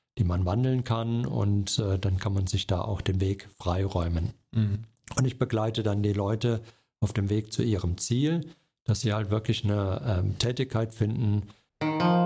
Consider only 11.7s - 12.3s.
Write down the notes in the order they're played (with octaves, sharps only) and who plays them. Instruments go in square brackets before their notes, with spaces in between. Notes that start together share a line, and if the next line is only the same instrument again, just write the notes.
[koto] D#3
F3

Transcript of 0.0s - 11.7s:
die man wandeln kann und äh, dann kann man sich da auch den Weg freiräumen. Mhm. Und ich begleite dann die Leute auf dem Weg zu ihrem Ziel, dass sie halt wirklich eine ähm, Tätigkeit finden,